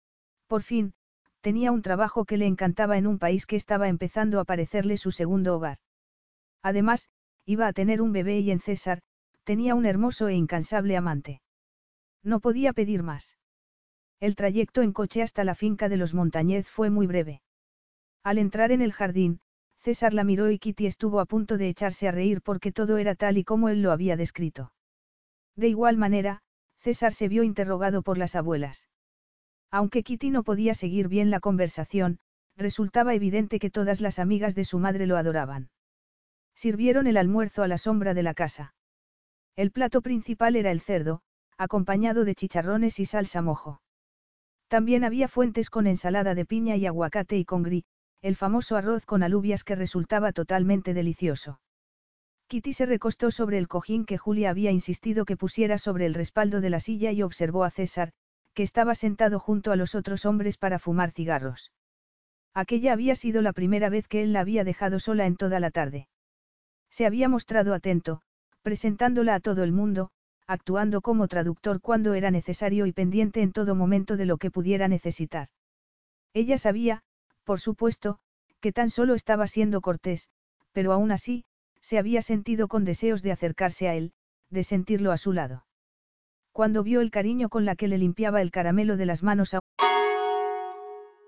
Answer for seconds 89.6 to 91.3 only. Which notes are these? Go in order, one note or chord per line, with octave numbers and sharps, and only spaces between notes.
F#4 G#4 A#5 C#6